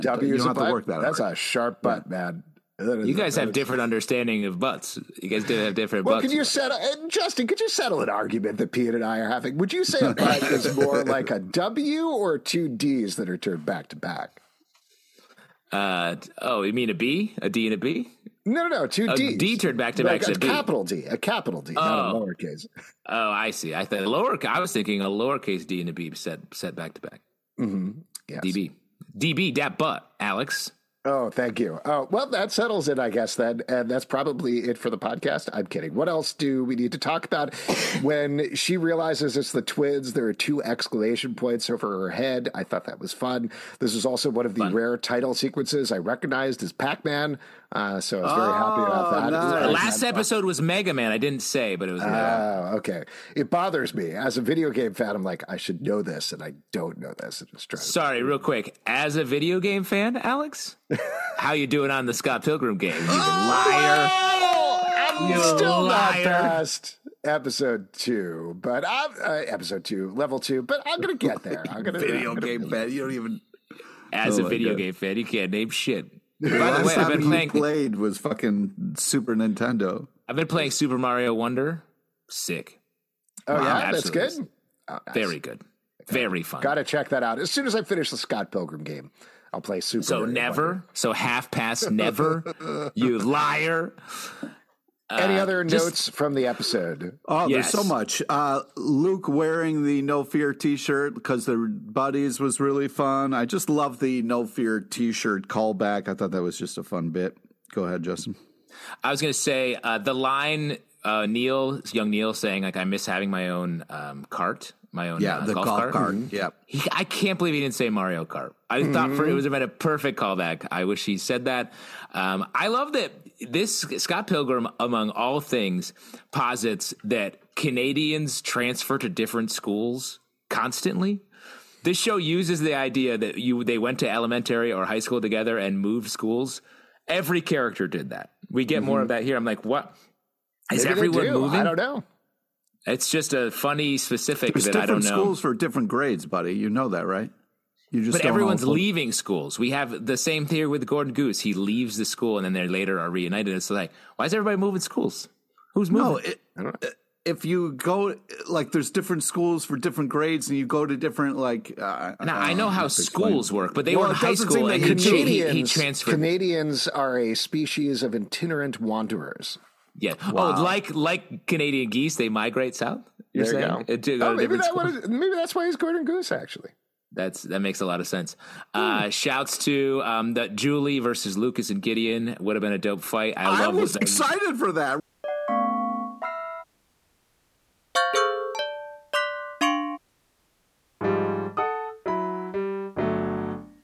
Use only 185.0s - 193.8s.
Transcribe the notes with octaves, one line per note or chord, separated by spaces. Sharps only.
D5 F#5
A3 B3 C#4 F5 C#6
E5 F#5 B5 E6 F6 C7
C5 F5 C#6 F6 G6 A6
G#4 A4 C5 C#6 E6 G6
D5 A5
D5 C6 D6 F#6 B6
D4 F5 C6 C#6 C#7 D7
G#2 F3 G3
A4 F#5 D#6
F#3 E4 B5
G3
G1 F#3 A3